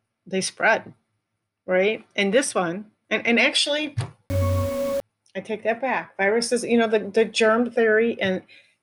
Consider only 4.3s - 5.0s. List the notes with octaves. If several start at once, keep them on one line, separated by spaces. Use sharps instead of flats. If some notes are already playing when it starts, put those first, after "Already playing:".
Already playing: F#2 C#4 C#5
B3